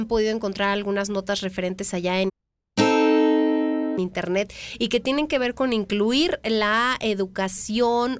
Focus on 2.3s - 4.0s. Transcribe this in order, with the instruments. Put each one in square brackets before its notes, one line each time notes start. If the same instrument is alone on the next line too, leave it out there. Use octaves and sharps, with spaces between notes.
[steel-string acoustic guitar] C4 D#4 A4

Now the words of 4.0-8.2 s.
internet y que tienen que ver con incluir la educación